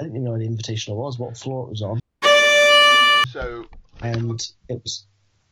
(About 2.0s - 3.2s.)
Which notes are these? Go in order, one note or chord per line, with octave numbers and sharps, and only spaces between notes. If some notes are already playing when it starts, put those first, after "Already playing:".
D5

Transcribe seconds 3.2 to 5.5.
so and it was.